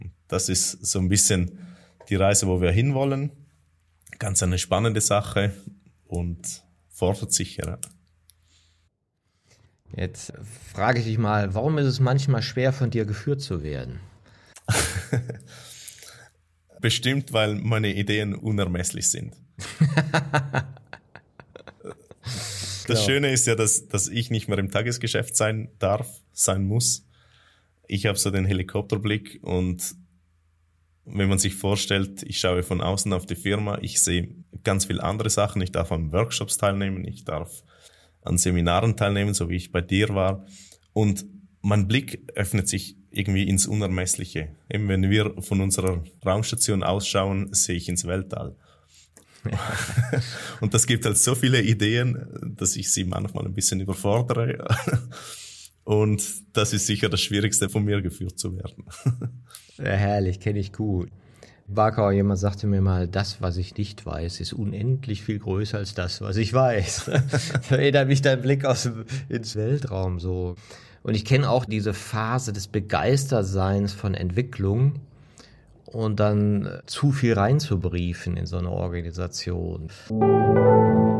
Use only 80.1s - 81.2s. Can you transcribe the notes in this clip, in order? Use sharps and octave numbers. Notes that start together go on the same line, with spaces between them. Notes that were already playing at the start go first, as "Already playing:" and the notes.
Already playing: A2
E3 G4
A2
B4
E3 A4
A2